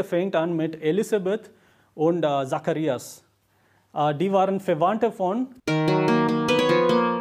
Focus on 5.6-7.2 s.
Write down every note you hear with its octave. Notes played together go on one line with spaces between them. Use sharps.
D#3 A#4
F#3
A#3
A#3
B3 B4
C#5
F3
A#3